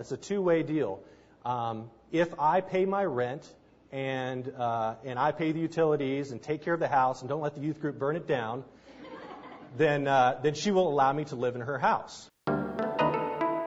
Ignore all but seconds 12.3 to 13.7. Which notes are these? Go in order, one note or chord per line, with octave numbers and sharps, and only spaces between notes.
D2 G3 A#3
A3 B3
D#2 D4 B4 D#5 A#5
A4
E4